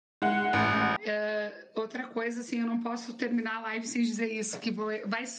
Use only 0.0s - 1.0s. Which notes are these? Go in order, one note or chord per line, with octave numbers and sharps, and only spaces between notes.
G#3 F#5
A1